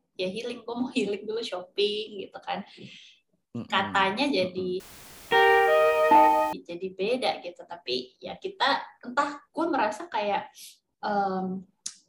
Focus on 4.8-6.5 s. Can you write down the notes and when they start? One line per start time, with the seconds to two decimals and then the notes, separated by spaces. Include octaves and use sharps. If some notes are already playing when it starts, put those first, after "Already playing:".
5.32 G4 A#4
5.69 D#5
6.11 D#4 G5